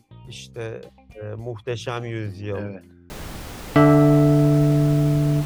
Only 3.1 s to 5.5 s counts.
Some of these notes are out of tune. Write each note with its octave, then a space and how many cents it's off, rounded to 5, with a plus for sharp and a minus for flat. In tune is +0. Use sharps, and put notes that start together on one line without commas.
D3 +0 D4 +0 E5 +0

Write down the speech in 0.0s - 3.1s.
işte e, Muhteşem Yüzyıl, Evet.